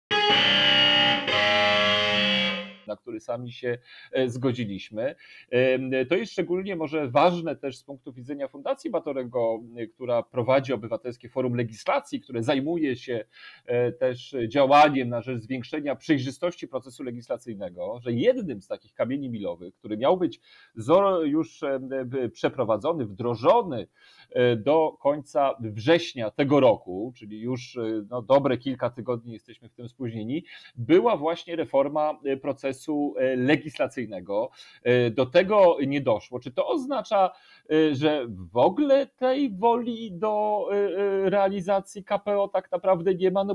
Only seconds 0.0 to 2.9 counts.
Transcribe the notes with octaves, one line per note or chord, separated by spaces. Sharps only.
G#4
D4 C5
C5 D#5